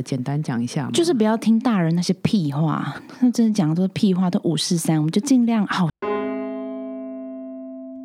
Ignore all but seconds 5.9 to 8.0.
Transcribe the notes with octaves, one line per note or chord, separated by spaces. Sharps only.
G#3 C4 E5